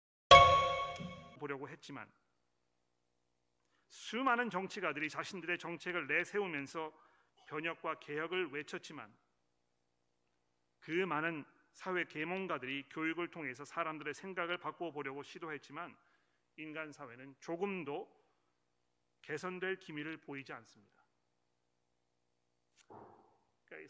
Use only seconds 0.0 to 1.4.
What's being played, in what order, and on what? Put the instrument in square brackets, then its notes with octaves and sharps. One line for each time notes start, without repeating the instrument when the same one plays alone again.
[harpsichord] C5 C#5 F5 [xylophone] C#6 C#7